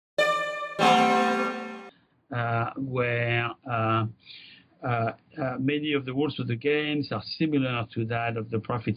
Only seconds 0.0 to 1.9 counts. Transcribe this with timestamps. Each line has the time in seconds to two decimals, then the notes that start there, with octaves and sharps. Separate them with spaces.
0.18 D5
0.79 G3 A3 B3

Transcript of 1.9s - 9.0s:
uh, where uh, uh, uh, many of the rules of the games are similar to that of the profit